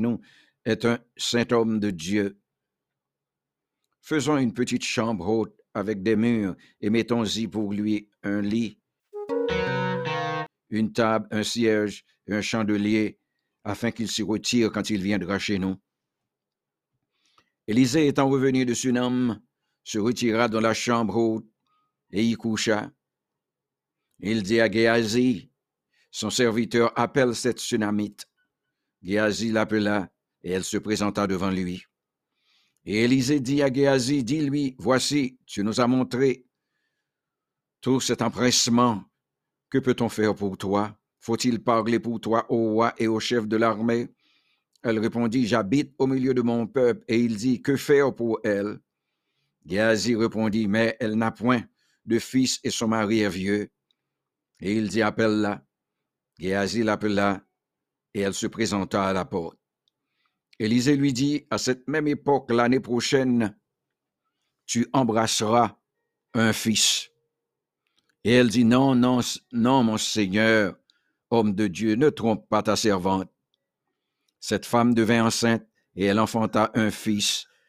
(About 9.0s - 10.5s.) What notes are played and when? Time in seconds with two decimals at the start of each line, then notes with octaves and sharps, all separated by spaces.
9.13 G#4
9.29 C#4 A#4 B4
9.50 D#2 F#3
9.67 C3 G6
10.06 D#3 F5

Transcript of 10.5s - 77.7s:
une table, un siège un chandelier, afin qu'il s'y retire quand il viendra chez nous. Élisée étant revenu de Sunam, se retira dans la chambre haute et y coucha. Il dit à Géasi, son serviteur appelle cette tsunamite. Géasi l'appela et elle se présenta devant lui. Et Élisée dit à Géasi, dis-lui, voici, tu nous as montré tout cet empressement. Que peut-on faire pour toi? Faut-il parler pour toi au roi et au chef de l'armée? Elle répondit, j'habite au milieu de mon peuple. Et il dit, que faire pour elle? Géasi répondit, mais elle n'a point de fils et son mari est vieux. Et il dit, appelle-la. Géasi l'appela, et elle se présenta à la porte. Élisée lui dit, à cette même époque, l'année prochaine, tu embrasseras un fils. Et elle dit, non, non, non, mon Seigneur, homme de Dieu, ne trompe pas ta servante. Cette femme devint enceinte et elle enfanta un fils